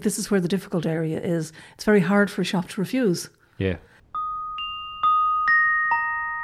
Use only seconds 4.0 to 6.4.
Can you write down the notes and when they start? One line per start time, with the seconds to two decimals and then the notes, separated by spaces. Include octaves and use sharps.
4.15 D#6
4.58 F7
5.03 D#6
5.48 A#6
5.91 A#5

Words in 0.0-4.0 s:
this is where the difficult area is. It's very hard for a shop to refuse. Yeah.